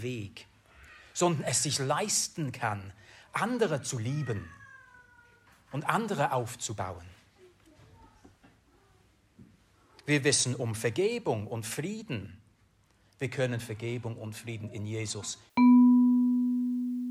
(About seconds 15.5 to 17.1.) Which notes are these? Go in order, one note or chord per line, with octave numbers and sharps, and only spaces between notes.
B3